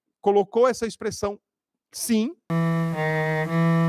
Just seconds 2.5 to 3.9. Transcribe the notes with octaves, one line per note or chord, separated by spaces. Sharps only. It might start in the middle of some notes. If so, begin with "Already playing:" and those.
Already playing: E3
D#3
E3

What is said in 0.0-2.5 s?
colocou essa expressão sim,